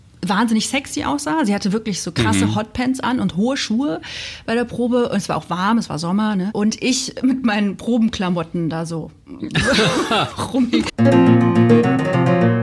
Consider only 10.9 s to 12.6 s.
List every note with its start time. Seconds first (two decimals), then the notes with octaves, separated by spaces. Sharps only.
10.98 A#2
11.05 C#4
11.12 F3 C4
11.26 A#2
11.41 F3
11.55 A#2
11.69 D#3 A#3
11.83 C3 F#3
11.99 D#3 F3
12.05 F#3
12.13 C3 F3
12.26 F3 F#3
12.41 A#2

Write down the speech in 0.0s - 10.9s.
wahnsinnig sexy aussah. Sie hatte wirklich so krasse mhm. Hotpants an und hohe Schuhe bei der Probe. Und es war auch warm, es war Sommer. Ne? Und ich mit meinen Probenklamotten da so rum.